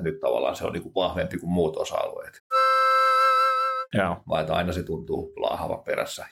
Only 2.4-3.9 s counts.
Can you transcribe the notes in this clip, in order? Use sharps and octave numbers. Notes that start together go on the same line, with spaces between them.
C5 E6 G6